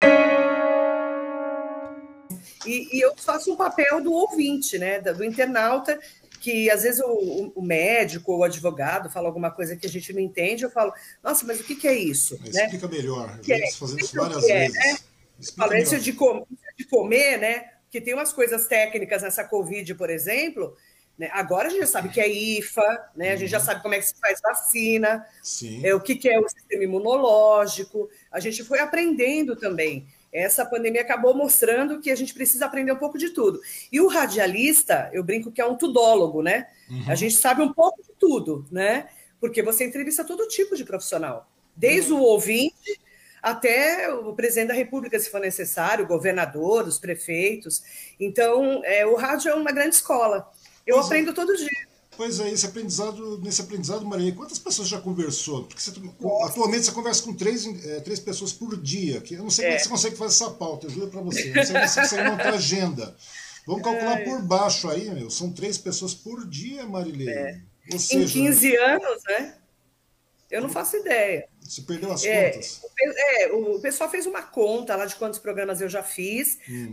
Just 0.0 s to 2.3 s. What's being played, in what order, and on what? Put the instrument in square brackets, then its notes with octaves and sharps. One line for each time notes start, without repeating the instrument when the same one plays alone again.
[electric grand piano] C#4 D4 C#5 D#5 B6 D#7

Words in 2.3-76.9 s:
Uhum. E, e, eu faço um papel do ouvinte, né, do internauta, que às vezes o, o, médico ou o advogado fala alguma coisa que a gente não entende, eu falo, nossa, mas o que, que é isso? Né? Explica melhor, eu é, fazendo isso várias é, vezes. Né? Isso de, com, de comer, né? Que tem umas coisas técnicas nessa Covid, por exemplo, né? Agora a gente já sabe que é IFA, né? a gente já uhum. sabe como é que se faz vacina, é, o que, que é o sistema imunológico. A gente foi aprendendo também. Essa pandemia acabou mostrando que a gente precisa aprender um pouco de tudo. E o radialista, eu brinco que é um tudólogo, né? Uhum. A gente sabe um pouco de tudo, né? Porque você entrevista todo tipo de profissional, desde uhum. o ouvinte até o presidente da República, se for necessário, o governador, os prefeitos. Então, é, o rádio é uma grande escola. Eu pois é. aprendo é. todo dia. Pois é, esse aprendizado, nesse aprendizado, Maria, quantas pessoas já conversou? Porque você, atualmente você conversa com três, é, três pessoas por dia. Que eu não sei é. como você consegue fazer essa pauta, eu juro para você. Eu não sei como você consegue montar agenda. Vamos calcular é. por baixo aí, meu. São três pessoas por dia, Marilei. É. Seja, em 15 anos, né? Eu não faço ideia. Você perdeu as é, contas? É, o pessoal fez uma conta lá de quantos programas eu já fiz, hum.